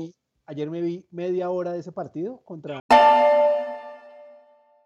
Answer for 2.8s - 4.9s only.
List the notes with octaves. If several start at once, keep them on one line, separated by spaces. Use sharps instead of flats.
D5 F5 A5